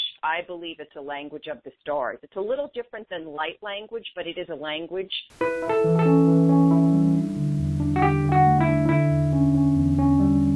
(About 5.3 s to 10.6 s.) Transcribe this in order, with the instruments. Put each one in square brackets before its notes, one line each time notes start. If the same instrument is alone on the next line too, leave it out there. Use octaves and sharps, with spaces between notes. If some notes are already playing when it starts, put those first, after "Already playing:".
[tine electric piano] E4 [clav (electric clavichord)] B4
[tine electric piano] E4
[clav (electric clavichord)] A4
[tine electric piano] E3
[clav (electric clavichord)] A4
[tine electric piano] C#4
E3
C#4
E4
G3
D4
D3
E2
D4
[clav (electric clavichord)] F#4
[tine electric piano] D3 [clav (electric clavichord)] G4
[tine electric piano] D3
[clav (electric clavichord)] F#4
[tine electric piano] A3
[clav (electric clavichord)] E4
[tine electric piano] D4
[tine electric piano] D3 [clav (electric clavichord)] E4
[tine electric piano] E2
C#4
C#4
E2
C#4
G3